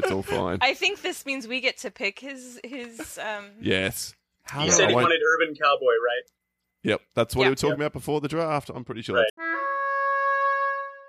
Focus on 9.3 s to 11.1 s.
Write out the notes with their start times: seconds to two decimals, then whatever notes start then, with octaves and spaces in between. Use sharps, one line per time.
9.39 E4
9.54 C#5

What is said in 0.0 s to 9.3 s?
It's all fine. I think this means we get to pick his his. Um, yes. How he said he wanted Urban Cowboy, right? Yep, that's what Yeah. we were talking Yep. about before the draft. I'm pretty sure Right.